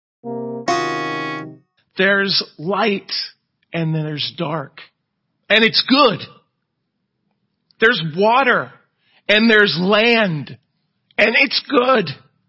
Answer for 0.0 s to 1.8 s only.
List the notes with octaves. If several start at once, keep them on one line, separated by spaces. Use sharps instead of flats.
C3 A#3
C3 D#3 C#4 F4 F#4 D#6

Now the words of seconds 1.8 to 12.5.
There's light and then there's dark. And it's good. There's water and there's land and it's good.